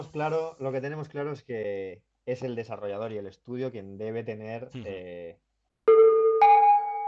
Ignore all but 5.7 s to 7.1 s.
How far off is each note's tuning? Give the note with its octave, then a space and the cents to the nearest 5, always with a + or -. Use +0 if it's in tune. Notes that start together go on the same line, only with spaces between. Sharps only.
A4 +15
G#5 -20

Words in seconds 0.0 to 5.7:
claro, lo que tenemos claro es que es el desarrollador y el estudio quien debe tener, eh,